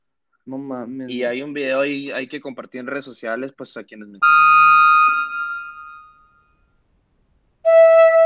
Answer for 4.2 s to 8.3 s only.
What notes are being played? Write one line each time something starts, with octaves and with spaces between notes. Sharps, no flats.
D#6 F6
E5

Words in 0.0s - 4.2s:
No mames. Y hay un video ahí, hay que compartir en redes sociales, pues a quienes me